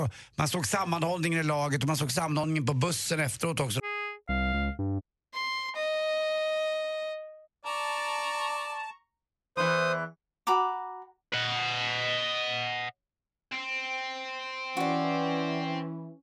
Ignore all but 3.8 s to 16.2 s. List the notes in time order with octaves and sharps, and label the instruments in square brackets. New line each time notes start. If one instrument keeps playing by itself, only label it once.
[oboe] G#4
[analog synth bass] C2 [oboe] F5
[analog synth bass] C#2
G2
[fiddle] C6
D#5
[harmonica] D5 [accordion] A5 [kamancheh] A#5 C#6
[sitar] E2 E3 [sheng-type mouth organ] C5 D#6
[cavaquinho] F#4 A#5 B5 D6
[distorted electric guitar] D#5 F#5
C4
[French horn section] E3 [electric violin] C#4 [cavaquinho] F#4 D5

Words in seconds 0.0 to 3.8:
Och man såg sammanhållningen i laget och man såg sammanhållningen på bussen efteråt också.